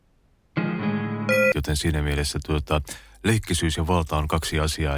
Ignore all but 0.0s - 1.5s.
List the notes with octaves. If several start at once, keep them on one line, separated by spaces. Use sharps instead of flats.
D#3 F3 G#3
A2 D3 G#3
C5 B6 D#7